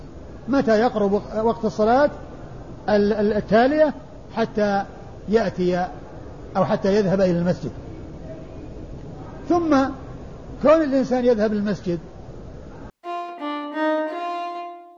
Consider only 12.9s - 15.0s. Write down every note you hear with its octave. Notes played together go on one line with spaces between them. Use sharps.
F4
D4
D#4
F4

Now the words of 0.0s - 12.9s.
متى يقرب وقت الصلاة التالية؟ حتى يأتي أو حتى يذهب إلى المسجد. ثم كون الإنسان يذهب للمسجد